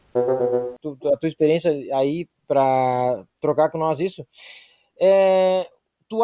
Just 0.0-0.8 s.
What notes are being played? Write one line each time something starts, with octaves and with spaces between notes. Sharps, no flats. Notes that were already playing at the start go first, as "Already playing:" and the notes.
B2
C3
B2
B2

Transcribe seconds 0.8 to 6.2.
tu- a tua experiência aí para trocar com nós isso. É, tu